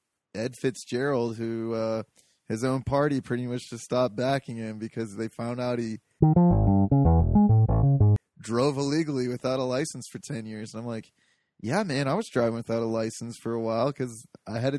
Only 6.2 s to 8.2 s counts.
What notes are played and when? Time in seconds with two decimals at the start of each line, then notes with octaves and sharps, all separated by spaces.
6.22 D#3
6.36 F3
6.51 G#1
6.67 G2
6.91 C#3
7.05 E2
7.19 E1
7.35 G#3
7.49 A2
7.68 A1
7.83 C#3
8.00 G#2